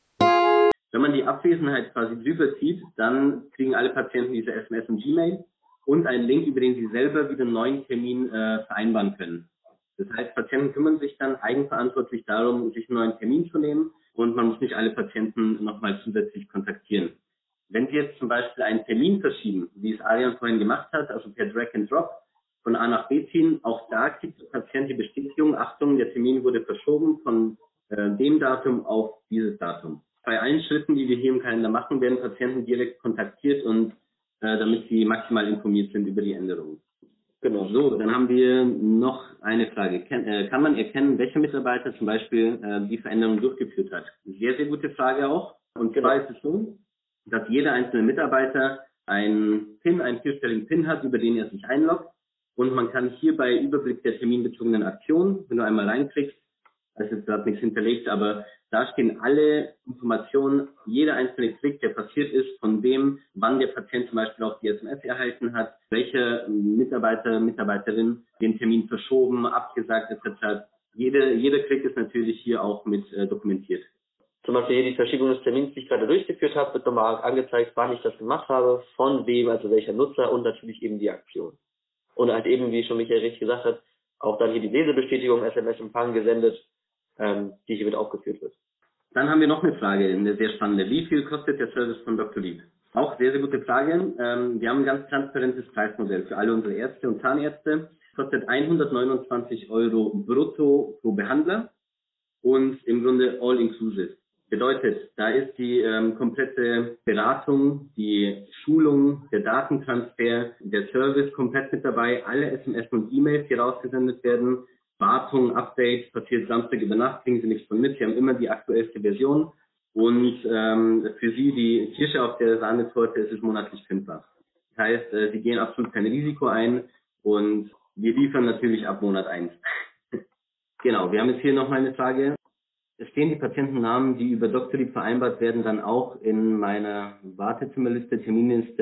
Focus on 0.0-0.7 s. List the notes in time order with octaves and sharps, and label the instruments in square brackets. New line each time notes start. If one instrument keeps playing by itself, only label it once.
[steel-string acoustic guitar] F4 [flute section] G#4
[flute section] G#4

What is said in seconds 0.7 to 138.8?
Wenn man die Abwesenheit quasi überzieht, dann kriegen alle Patienten diese SMS und Gmail und einen Link, über den sie selber wieder einen neuen Termin äh, vereinbaren können. Das heißt, Patienten kümmern sich dann eigenverantwortlich darum, sich einen neuen Termin zu nehmen und man muss nicht alle Patienten nochmal zusätzlich kontaktieren. Wenn Sie jetzt zum Beispiel einen Termin verschieben, wie es Arian vorhin gemacht hat, also per Drag and Drop von A nach B ziehen, auch da kriegt der Patient die Bestätigung, Achtung, der Termin wurde verschoben von äh, dem Datum auf dieses Datum. Bei allen Schritten, die wir hier im Kalender machen, werden Patienten direkt kontaktiert und äh, damit sie maximal informiert sind über die Änderungen. Genau. So, dann haben wir noch eine Frage. Kann, äh, kann man erkennen, welcher Mitarbeiter zum Beispiel äh, die Veränderung durchgeführt hat? Sehr, sehr gute Frage auch. Und genau. zwar ist es so, dass jeder einzelne Mitarbeiter einen PIN, einen vierstelligen PIN hat, über den er sich einloggt. Und man kann hier bei Überblick der terminbezogenen Aktionen, wenn du einmal reinklickst, da ist jetzt gerade nichts hinterlegt, aber da stehen alle Informationen, jeder einzelne Klick, der passiert ist, von dem, wann der Patient zum Beispiel auch die SMS erhalten hat, welche Mitarbeiter, Mitarbeiterin den Termin verschoben, abgesagt etc. Jede, jeder Klick ist natürlich hier auch mit äh, dokumentiert. Zum Beispiel hier die Verschiebung des Termins, die ich gerade durchgeführt habe, wird nochmal angezeigt, wann ich das gemacht habe, von wem, also welcher Nutzer und natürlich eben die Aktion. Und halt eben, wie schon Michael richtig gesagt hat, auch dann hier die Lesebestätigung, SMS-Empfang gesendet, ähm, die hier aufgeführt wird. Dann haben wir noch eine Frage, eine sehr spannende. Wie viel kostet der Service von Dr. Lieb? Auch sehr, sehr gute Frage. Ähm, wir haben ein ganz transparentes Preismodell für alle unsere Ärzte und Zahnärzte. Kostet 129 Euro brutto pro Behandler und im Grunde all inclusive. Bedeutet, da ist die ähm, komplette Beratung, die Schulung, der Datentransfer, der Service komplett mit dabei, alle SMS und E-Mails, die rausgesendet werden, Wartung, Update, passiert Samstag über Nacht, kriegen Sie nichts von mit. Sie haben immer die aktuellste Version. Und ähm, für Sie die Kirsche auf der Sahnetorte ist es monatlich kündbar. Das heißt, äh, Sie gehen absolut kein Risiko ein und wir liefern natürlich ab Monat 1. genau, wir haben jetzt hier nochmal eine Frage. Es stehen die Patientennamen, die über Doctolib vereinbart werden, dann auch in meiner Wartezimmerliste, Terminliste,